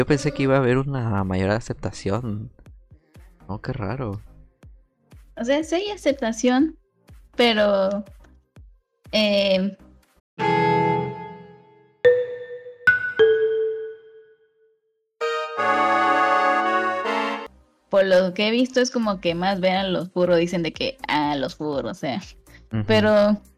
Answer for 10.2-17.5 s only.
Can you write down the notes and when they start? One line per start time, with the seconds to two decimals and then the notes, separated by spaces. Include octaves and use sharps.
10.39 C2 F2 E3 G#4 A4
12.05 B4
12.87 F#6
13.19 A4
15.20 A#4 D#5 G5
15.57 A2 D4 G#4 C#5 F#5
16.64 F#4 C#5
17.04 A3 A#3 C#4 A5 A#5 C6